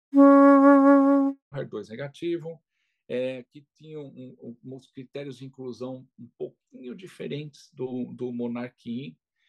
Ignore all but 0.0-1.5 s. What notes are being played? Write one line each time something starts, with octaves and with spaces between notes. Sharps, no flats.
C#4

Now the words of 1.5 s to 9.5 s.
HER2 negativo, é, que tinham um, um, uns critérios de inclusão um pouquinho diferentes do, do Monarquim,